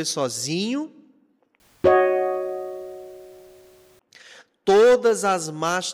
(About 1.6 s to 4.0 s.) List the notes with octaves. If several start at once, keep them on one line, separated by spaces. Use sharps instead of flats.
F#4 C#5 D#5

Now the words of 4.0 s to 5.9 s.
todas as más